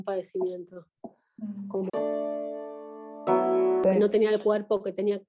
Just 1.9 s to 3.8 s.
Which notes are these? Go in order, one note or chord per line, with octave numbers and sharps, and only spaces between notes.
A3 D4 D5
F#3 B3 E4 E5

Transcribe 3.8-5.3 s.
que no tenía el cuerpo que tenía